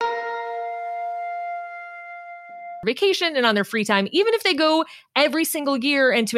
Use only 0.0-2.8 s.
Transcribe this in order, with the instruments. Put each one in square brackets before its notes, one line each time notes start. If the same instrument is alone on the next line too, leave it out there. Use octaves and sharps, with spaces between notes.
[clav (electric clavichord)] A#4 [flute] F5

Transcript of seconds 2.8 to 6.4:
vacation and on their free time, even if they go every single year and to